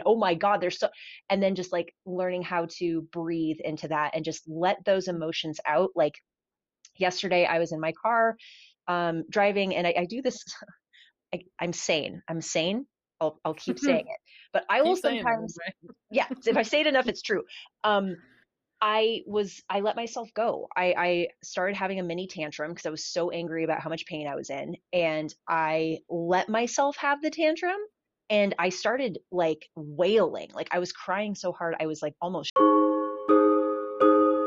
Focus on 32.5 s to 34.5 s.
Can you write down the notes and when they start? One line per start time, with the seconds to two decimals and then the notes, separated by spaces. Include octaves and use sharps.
32.56 D#4 G#4 C5 C#6
33.28 D#4 G#4 C5 D#6
34.00 D#4 G#4 C5 D#6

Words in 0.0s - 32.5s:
Oh my god there's so and then just like learning how to breathe into that and just let those emotions out. Like yesterday i was in my car um, driving and I, I do this I, am sane. I'm sane. I'll, I'll keep saying it. But i will sometimes yeah if i say it enough it's true. Um, I was I let myself go. I, I started having a mini tantrum because I was so angry about how much pain I was in, and I let myself have the tantrum. And I started like wailing, like I was crying so hard I was like almost